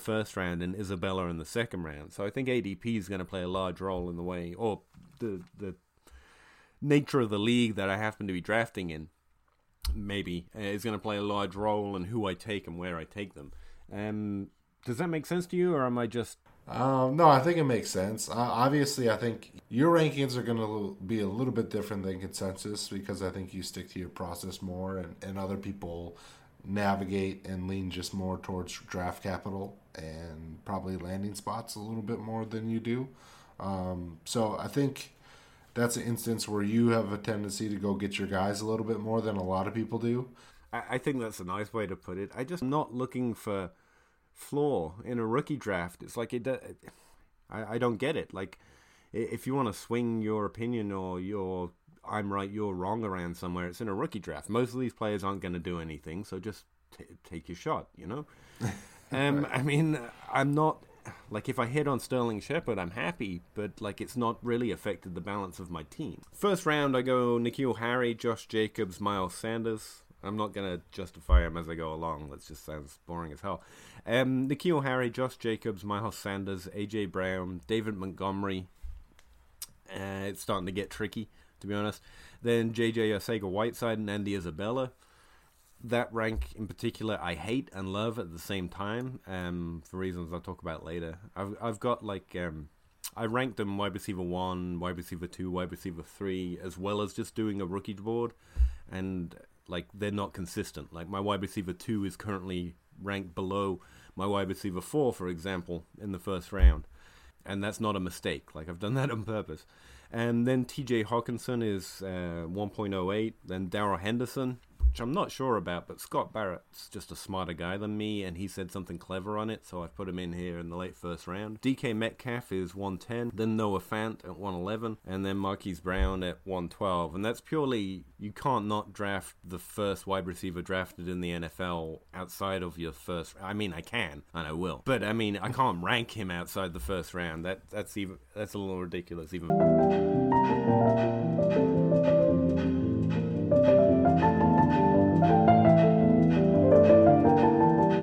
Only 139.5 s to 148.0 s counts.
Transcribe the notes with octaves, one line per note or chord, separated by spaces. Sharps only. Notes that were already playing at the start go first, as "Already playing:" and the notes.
Already playing: E3 G3 F5
E2 E5
G3 G5
D4
C3
G3 A#5
A#3 A5
A#2 G5
F5
A#3 E5
F4
E3
G3 D5
C4 A4
E3 C5
C3 D5
E3 D5
C5
F2
G3
C4
A2
E3
A#3
G2
C3 D5
G3 D5
E5
F2
E3 F5
A3 A5
E2 A5
D3 A5
G3
G2
E3
F5
A3 G5
A2 F5
E3 E5
A3
E2
E3
G3
G2
C5
A3 D5
E4 D5
D3 F5
A#3 G5
E4 A5
E3 A5
G3 A5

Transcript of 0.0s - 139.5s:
first round and Isabella in the second round. So I think ADP is going to play a large role in the way or the the nature of the league that I happen to be drafting in maybe uh, is going to play a large role in who I take and where I take them. Um, does that make sense to you, or am I just Um, no, I think it makes sense. Uh, obviously, I think your rankings are going to be a little bit different than consensus because I think you stick to your process more, and, and other people navigate and lean just more towards draft capital and probably landing spots a little bit more than you do. Um, so I think that's an instance where you have a tendency to go get your guys a little bit more than a lot of people do. I, think that's a nice way to put it. I just not looking for flaw in a rookie draft. It's like it. I, I don't get it. Like if you want to swing your opinion or your I'm right, you're wrong around somewhere, it's in a rookie draft. Most of these players aren't going to do anything, so just t- take your shot. You know. Um, I mean, I'm not like if I hit on Sterling Shepard, I'm happy, but like it's not really affected the balance of my team. First round, I go N'Keal Harry, Josh Jacobs, Miles Sanders. I'm not gonna justify them as I go along. That just sounds boring as hell. Um, N'Keal Harry, Josh Jacobs, Miles Sanders, AJ Brown, David Montgomery. Uh, it's starting to get tricky, to be honest. Then JJ Arcega Whiteside and Andy Isabella that rank in particular I hate and love at the same time, um, for reasons I'll talk about later. I've I've got like um, I ranked them wide receiver one, wide receiver two, wide receiver three, as well as just doing a rookie board, and like they're not consistent. Like my wide receiver two is currently ranked below my wide receiver four, for example, in the first round, and that's not a mistake. Like I've done that on purpose. And then T.J. Hockenson is uh, 1.08. Then Darrell Henderson, which I'm not sure about, but Scott Barrett's just a smarter guy than me, and he said something clever on it, so I've put him in here in the late first round. DK Metcalf is 110, then Noah Fant at 111, and then Marquise Brown at 112. And that's purely, you can't not draft the first wide receiver drafted in the NFL outside of your first. I mean, I can, and I will, but I mean, I can't rank him outside the first round. That That's even that's a little ridiculous, even